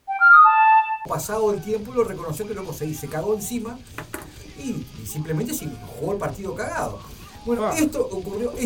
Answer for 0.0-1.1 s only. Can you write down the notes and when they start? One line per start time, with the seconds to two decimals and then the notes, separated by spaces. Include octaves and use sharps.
0.08 G5
0.20 F6
0.32 D#6
0.44 A5